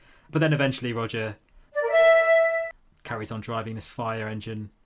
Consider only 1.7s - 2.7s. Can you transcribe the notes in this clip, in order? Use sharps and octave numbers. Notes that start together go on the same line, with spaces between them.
D5
A#4
E5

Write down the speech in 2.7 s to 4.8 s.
carries on driving this fire engine